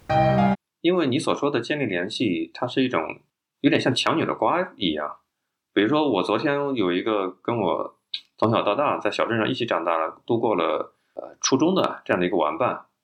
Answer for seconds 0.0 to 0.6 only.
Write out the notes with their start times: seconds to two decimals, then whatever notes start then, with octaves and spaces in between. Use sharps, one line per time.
0.09 C2 D#5 G5
0.29 G3
0.38 F5 G#5